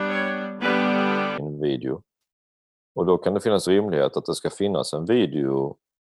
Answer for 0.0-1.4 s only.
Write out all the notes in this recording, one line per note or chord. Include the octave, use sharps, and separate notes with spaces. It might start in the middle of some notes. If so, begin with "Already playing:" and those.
Already playing: G3 B3 D4
C#5
D3 G3 B3 D4 B4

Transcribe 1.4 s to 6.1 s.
en video. Och då kan det finnas rimlighet att det ska finnas en video